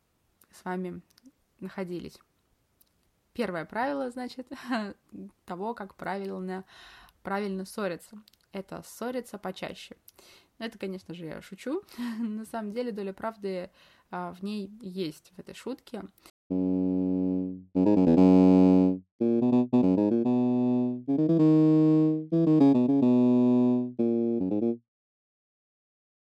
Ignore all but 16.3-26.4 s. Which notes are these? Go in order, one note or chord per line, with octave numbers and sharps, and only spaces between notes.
F#2
F#2
G#2
F#2
E2
F#2
A#2
B2
B2
B2
F#2
G#2
A#2
B2
C#3
D#3
E3
D#3
E3
D#3
C#3
B2
C#3
B2
A#2
F#2
G#2
A#2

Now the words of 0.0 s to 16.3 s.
с вами находились. Первое правило, значит, того, как правильно, правильно ссориться. Это ссориться почаще. Это, конечно же, я шучу. На самом деле доля правды а, в ней есть, в этой шутке.